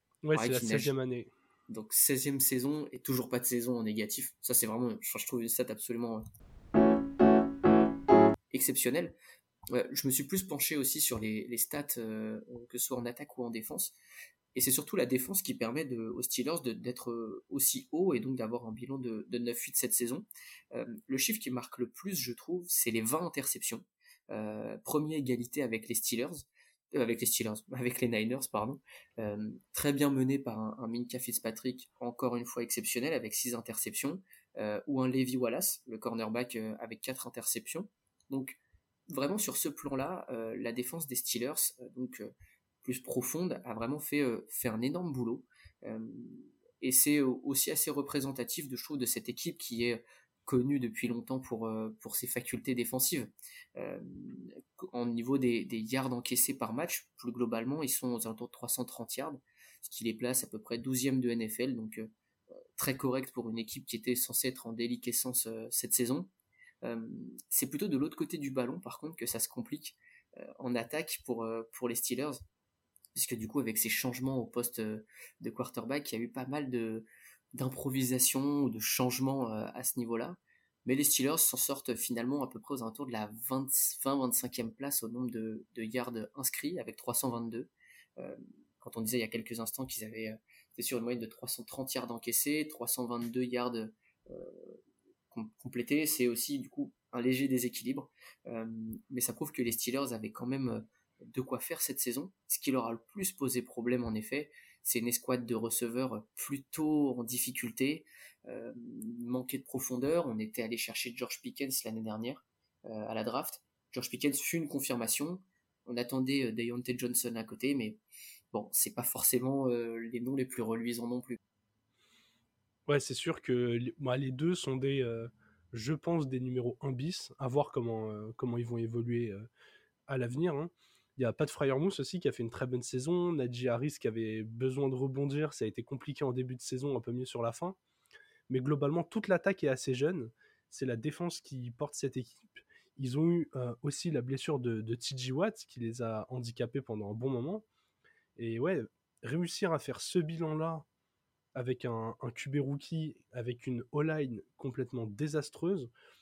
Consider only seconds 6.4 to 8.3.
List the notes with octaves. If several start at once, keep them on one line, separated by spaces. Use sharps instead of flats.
E3 A3 C#4 F#4
E3 A3 C#4 F#4
E3 A3 C#4 F#4
A2 F#3 C#4 E4 G#4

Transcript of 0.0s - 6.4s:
ouais c'est la 16e année donc 16e saison et toujours pas de saison en négatif. Ça c'est vraiment, je, trouve une stat absolument